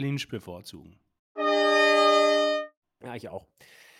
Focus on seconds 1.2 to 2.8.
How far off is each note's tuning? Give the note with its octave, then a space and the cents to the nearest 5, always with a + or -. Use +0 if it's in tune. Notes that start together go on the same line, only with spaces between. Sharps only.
D4 +0 G#4 -45 D#5 -25